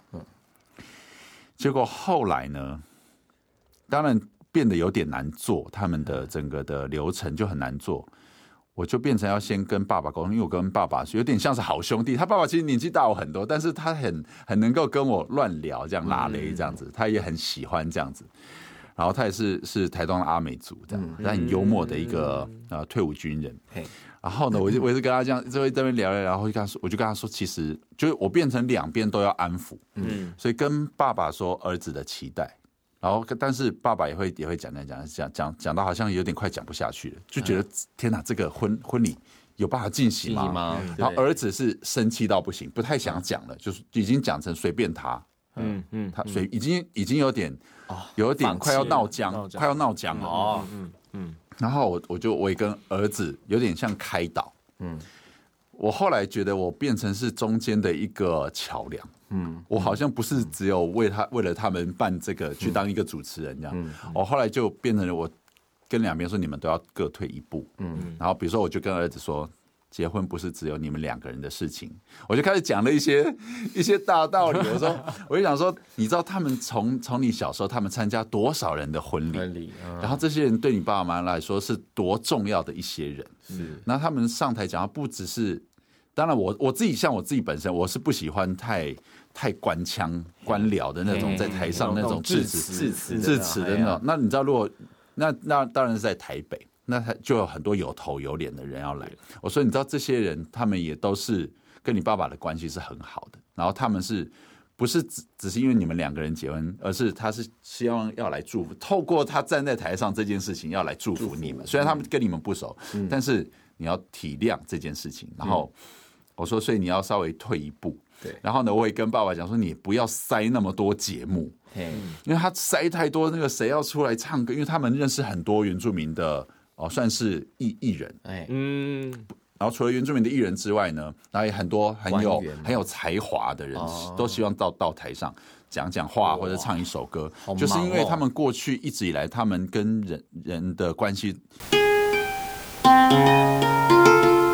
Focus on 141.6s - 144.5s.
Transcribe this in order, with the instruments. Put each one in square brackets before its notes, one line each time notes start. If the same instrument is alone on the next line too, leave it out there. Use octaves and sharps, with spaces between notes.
[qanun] G#4
G5
C4
C#3
D#5
A#4
F4
A4
F4